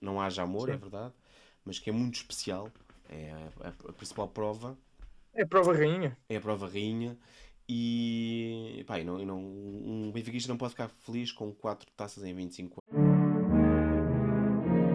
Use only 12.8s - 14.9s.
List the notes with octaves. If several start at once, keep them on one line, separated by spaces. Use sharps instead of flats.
D3 F#3 A3
D#2 D#3 G#3
C3 E3 G#3
D#2 C#3 F3 A#3 D#4